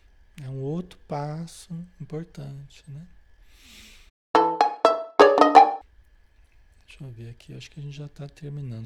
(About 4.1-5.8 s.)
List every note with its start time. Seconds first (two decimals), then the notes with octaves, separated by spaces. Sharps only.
4.35 E3 A4
4.61 G#5
4.85 E5
5.19 G#4 C#5 D5
5.38 D4 D#5
5.55 D5 G5 G#5